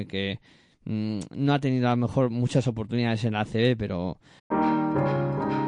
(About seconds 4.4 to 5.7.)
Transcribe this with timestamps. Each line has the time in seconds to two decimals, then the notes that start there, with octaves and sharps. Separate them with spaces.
4.50 D#3 G3 A#3 D#4
4.94 C#2 C#3 G3 C#4 F4
5.37 C#3 G#3 D#4 G4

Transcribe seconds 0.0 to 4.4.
que mmm, no ha tenido a lo mejor muchas oportunidades en la ACB, pero